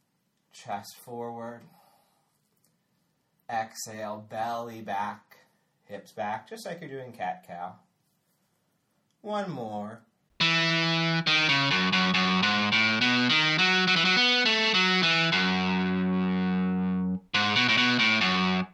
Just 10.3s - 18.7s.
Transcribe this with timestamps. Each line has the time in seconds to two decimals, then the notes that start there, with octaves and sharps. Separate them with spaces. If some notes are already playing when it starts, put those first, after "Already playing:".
10.41 E3
11.27 D#3
11.49 C#3
11.71 F#2
11.93 F#2
12.14 F#2
12.43 G#2
12.72 A2
13.01 B2
13.30 D#3
13.59 F#3
13.87 F#3
13.96 E3
14.05 F#3
14.16 B3
14.45 A3
14.74 F#3
15.03 E3
15.32 F#2
17.34 G#2
17.56 B2
17.69 A2
17.77 B2
17.99 A2
18.21 F#2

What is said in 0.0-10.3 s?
chest forward. Exhale, belly back, hips back, just like you're doing cat cow. One more.